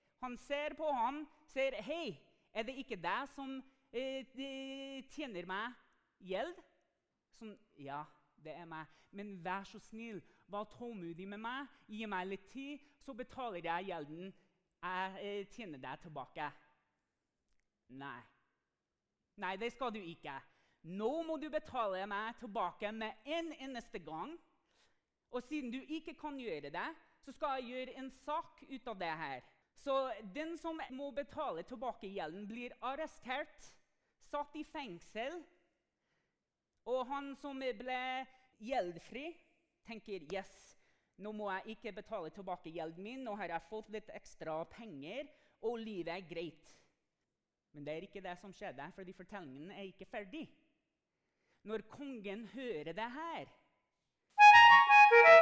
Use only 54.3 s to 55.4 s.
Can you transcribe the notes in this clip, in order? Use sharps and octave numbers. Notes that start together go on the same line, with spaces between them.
G#5
A#5
C#6
G#5
A#4
E5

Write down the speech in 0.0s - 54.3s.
Han ser på ham, sier, 'Hei, er det ikke deg som eh, tjener meg gjeld?' Sånn, 'Ja, det er meg. Men vær så snill, vær tålmodig med meg. Gi meg litt tid, så betaler jeg gjelden jeg eh, tjener deg tilbake. Nei. Nei, det skal du ikke. Nå må du betale meg tilbake med en eneste gang. Og siden du ikke kan gjøre det, så skal jeg gjøre en sak ut av det her. Så den som må betale tilbake gjelden, blir arrestert, satt i fengsel. Og han som ble gjeldfri, tenker yes, nå må jeg ikke betale tilbake gjelden min. Nå har jeg fått litt ekstra penger, og livet er greit. Men det er ikke det som skjedde, fordi fortellingen er ikke ferdig. Når kongen hører det her,